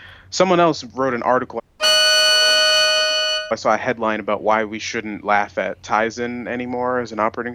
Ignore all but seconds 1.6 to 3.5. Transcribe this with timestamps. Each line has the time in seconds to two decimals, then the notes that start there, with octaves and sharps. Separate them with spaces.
1.81 D#5 F#6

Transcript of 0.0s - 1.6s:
someone else wrote an article.